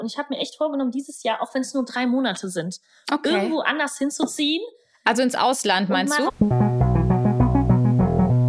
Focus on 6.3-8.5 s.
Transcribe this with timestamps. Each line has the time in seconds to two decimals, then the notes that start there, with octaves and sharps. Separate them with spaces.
6.41 G#3
6.51 B2
6.60 G#3
6.80 B1
6.95 E3
7.10 B2 F#3
7.25 G#3
7.40 B1 B3
7.55 C#4
7.69 B2 F#3
7.85 G#3
7.99 E1 F#3
8.19 F#3
8.29 B2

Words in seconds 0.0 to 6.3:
Und ich habe mir echt vorgenommen, dieses Jahr, auch wenn es nur drei Monate sind, okay. irgendwo anders hinzuziehen. Also ins Ausland meinst mal du?